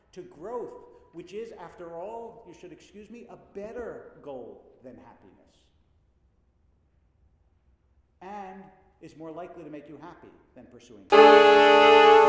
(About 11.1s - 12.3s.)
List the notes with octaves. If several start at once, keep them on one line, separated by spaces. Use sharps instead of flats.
A3 D4 G#4 A4